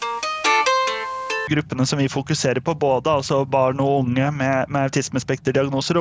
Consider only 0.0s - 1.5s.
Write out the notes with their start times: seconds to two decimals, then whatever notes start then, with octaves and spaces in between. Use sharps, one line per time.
0.02 A#3
0.23 D#5
0.44 D4 F4 A4 D5
0.66 C5
0.87 A3
1.30 A4